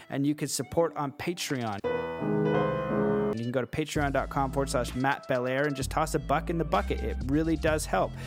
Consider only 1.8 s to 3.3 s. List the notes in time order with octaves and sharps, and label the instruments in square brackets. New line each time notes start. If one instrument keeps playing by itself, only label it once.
[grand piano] E2 [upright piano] B4
[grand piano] C3 D#3 G#3
[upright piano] B4
[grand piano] C2 [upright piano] C5
[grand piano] C3 E3 G#3 C#4